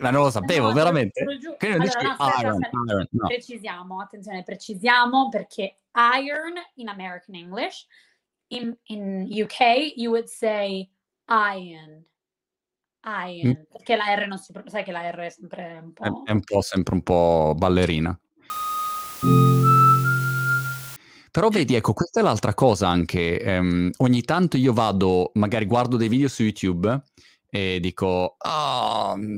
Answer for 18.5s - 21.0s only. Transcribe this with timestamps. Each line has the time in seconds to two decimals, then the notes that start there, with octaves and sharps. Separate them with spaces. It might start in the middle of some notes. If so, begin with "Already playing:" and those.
Already playing: D#6
19.22 C3 F3 A3 D#6
19.63 E6
20.04 F6